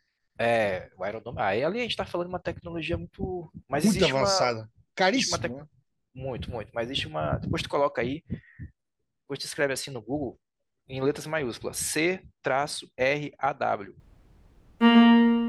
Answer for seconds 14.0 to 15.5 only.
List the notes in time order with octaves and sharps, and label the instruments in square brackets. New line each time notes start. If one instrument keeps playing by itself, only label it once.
[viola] A#3